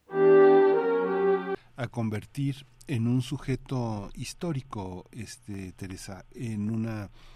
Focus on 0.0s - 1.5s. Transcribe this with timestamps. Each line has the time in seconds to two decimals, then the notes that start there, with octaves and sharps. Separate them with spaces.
0.10 E3 B3 D4 G4
0.75 F#3 C#4 A#4
1.07 G4